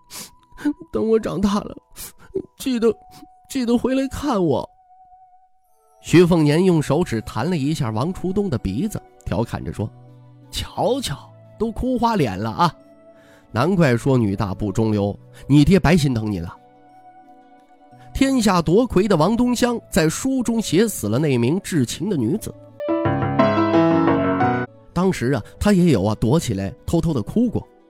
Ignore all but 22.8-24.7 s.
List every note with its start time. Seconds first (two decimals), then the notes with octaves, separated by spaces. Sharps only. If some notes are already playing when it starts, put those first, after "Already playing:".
Already playing: D5
22.88 E4
23.05 C#2
23.22 C#2
23.39 G#2 E5
23.57 E4
23.73 E3
23.91 F#2
24.07 F#1
24.24 F#2
24.40 B2 F#5